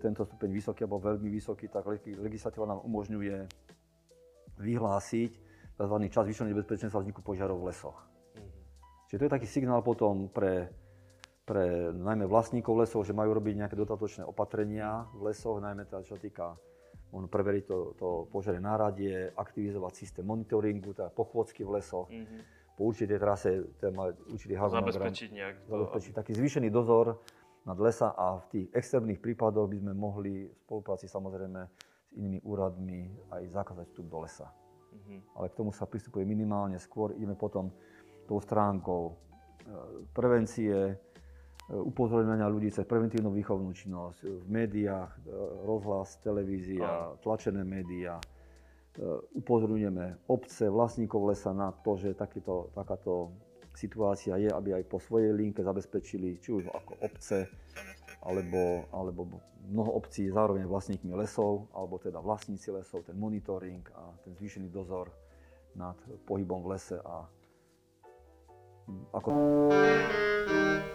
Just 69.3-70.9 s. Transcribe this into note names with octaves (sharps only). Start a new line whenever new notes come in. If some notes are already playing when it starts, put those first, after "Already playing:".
Already playing: D3
G3
A#3
A3
G#3
D#3 G3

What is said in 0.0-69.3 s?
tento stupeň vysoký alebo veľmi vysoký, tak legislatíva nám umožňuje vyhlásiť tzv. čas zvýšeného nebezpečenstva vzniku požiarov v lesoch. Mm-hmm. Čiže to je taký signál potom pre, pre najmä vlastníkov lesov, že majú robiť nejaké dodatočné opatrenia v lesoch, najmä teda čo týka možno preveriť to, to požiare náradie, aktivizovať systém monitoringu, teda pochôdzky v lesoch, mm-hmm. po určitej trase, teda mať určitý harmonogram. Zabezpečiť nejak to. Zabezpečiť taký zvýšený dozor nad lesa a v tých extrémnych prípadoch by sme mohli v spolupráci samozrejme s inými úradmi aj zakázať vstup do lesa. Mm-hmm. Ale k tomu sa pristupuje minimálne, skôr ideme potom tou stránkou e, prevencie, upozorňovania ľudí cez preventívnu výchovnú činnosť v médiách, e, rozhlas, televízia, tlačené médiá. Upozorňujeme obce, vlastníkov lesa na to, že takýto, takáto situácia je, aby aj po svojej linke zabezpečili, či už ako obce, alebo, alebo mnoho obcí je zároveň vlastníkmi lesov, alebo teda vlastníci lesov, ten monitoring a ten zvýšený dozor nad pohybom v lese a ako,